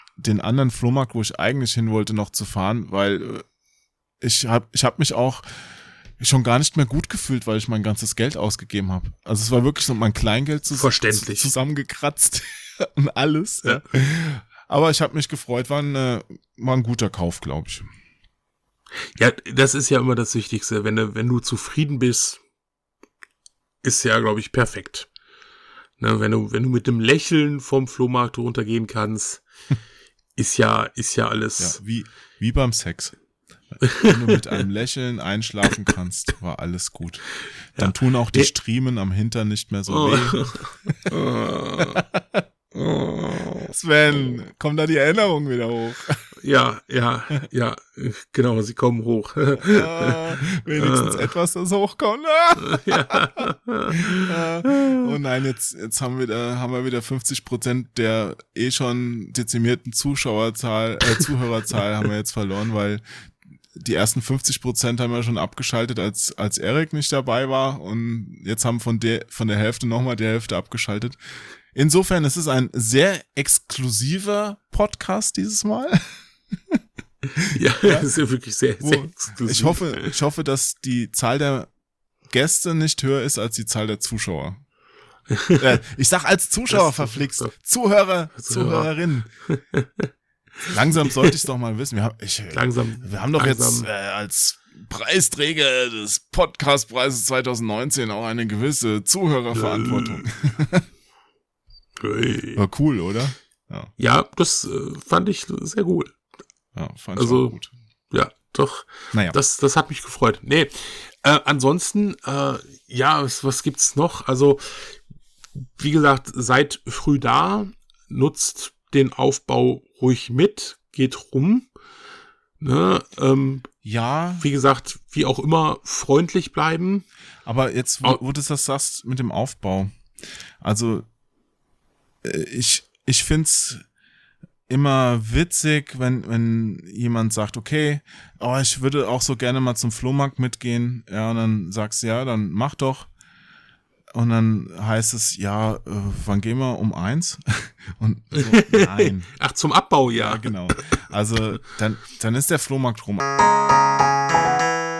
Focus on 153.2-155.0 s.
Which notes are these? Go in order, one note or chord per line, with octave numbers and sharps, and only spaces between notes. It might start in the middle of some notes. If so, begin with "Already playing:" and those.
Already playing: C#3
G#3 A#5
C#3 A#5
C#3 G#5
E3 G#5
F#5
E3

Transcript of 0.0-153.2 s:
den anderen Flohmarkt, wo ich eigentlich hin wollte, noch zu fahren, weil äh, ich habe ich hab mich auch schon gar nicht mehr gut gefühlt, weil ich mein ganzes Geld ausgegeben habe. Also es war wirklich so mein Kleingeld zus Verständlich. zusammengekratzt und alles. Ja. Aber ich habe mich gefreut, war ein, äh, war ein guter Kauf, glaube ich. Ja, das ist ja immer das Wichtigste. Wenn du, wenn du zufrieden bist, ist ja, glaube ich, perfekt. Ne, wenn du, wenn du mit dem Lächeln vom Flohmarkt runtergehen kannst, ist ja, ist ja alles. Ja, wie, wie beim Sex. Wenn du mit einem Lächeln einschlafen kannst, war alles gut. Dann ja. tun auch die Striemen am Hintern nicht mehr so oh. weh. Sven, kommt da die Erinnerung wieder hoch? Ja, ja, ja, genau, sie kommen hoch. Ah, wenigstens etwas, das hochkommt. ja. oh nein, jetzt, jetzt haben wir, da, haben wir wieder 50 Prozent der eh schon dezimierten Zuschauerzahl, äh, Zuhörerzahl haben wir jetzt verloren, weil die ersten 50 Prozent haben wir schon abgeschaltet, als, als Erik nicht dabei war. Und jetzt haben von der, von der Hälfte nochmal die Hälfte abgeschaltet. Insofern es ist ein sehr exklusiver Podcast dieses Mal. ja, ja, das ist ja wirklich sehr, sehr exklusiv. Ich hoffe, ich hoffe, dass die Zahl der Gäste nicht höher ist als die Zahl der Zuschauer. äh, ich sag als Zuschauer verflixt. Zuhörer, Zuhörerinnen. Langsam sollte ich es doch mal wissen. Wir haben, ich, langsam, wir haben doch langsam. jetzt äh, als Preisträger des Podcastpreises 2019 auch eine gewisse Zuhörerverantwortung. War cool, oder? Ja, ja das äh, fand ich sehr gut. Ja, fand also, ich gut. Ja, doch. Naja. Das, das hat mich gefreut. Nee, äh, ansonsten, äh, ja, was, was gibt's noch? Also, wie gesagt, seid früh da, nutzt den Aufbau ruhig mit, geht rum. Ne, ähm, ja. Wie gesagt, wie auch immer, freundlich bleiben. Aber jetzt, wo, wo du das sagst mit dem Aufbau. Also, äh, ich, ich find's immer witzig, wenn, wenn jemand sagt, okay, oh, ich würde auch so gerne mal zum Flohmarkt mitgehen. Ja, und dann sagst du, ja, dann mach doch. Und dann heißt es, ja, äh, wann gehen wir? Um eins? Und so, nein. Ach, zum Abbau, ja. Ja, genau. Also dann, dann ist der Flohmarkt rum.